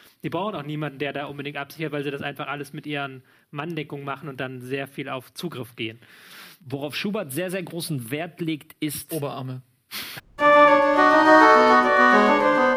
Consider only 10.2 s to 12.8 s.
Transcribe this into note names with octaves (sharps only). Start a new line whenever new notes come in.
D4 D5
D4
D4 C#5
D4
F#4 D#5
D#4
F#4
A4
B3
F#4
F#4 D5
B3
G#3 C#5
D4
D4 C5
B3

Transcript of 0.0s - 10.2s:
die brauchen auch niemanden, der da unbedingt absichert, weil sie das einfach alles mit ihren Manndeckungen machen und dann sehr viel auf Zugriff gehen. Worauf Schubert sehr, sehr großen Wert legt, ist Oberarme.